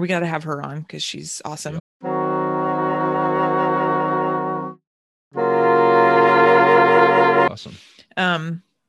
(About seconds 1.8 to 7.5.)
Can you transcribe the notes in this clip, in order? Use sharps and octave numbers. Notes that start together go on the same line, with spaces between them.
D#3 F#3 C4 F#4 A#4
C#3 F#3 A#3 F4 A#4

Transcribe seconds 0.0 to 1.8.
We got to have her on because she's Pretty awesome.